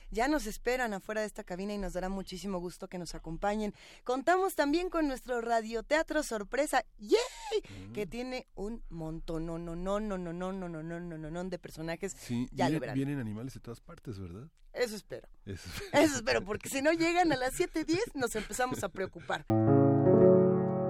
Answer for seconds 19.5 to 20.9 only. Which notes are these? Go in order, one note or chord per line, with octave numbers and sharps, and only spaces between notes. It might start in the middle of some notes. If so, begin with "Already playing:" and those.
Already playing: A2
C#3
F#3
A3
F#3